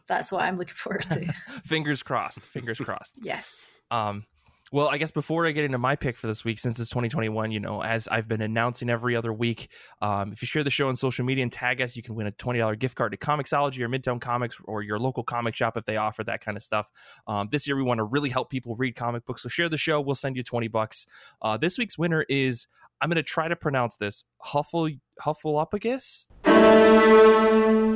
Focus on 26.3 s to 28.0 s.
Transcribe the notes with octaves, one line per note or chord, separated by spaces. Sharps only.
G3 A3 D#4 E4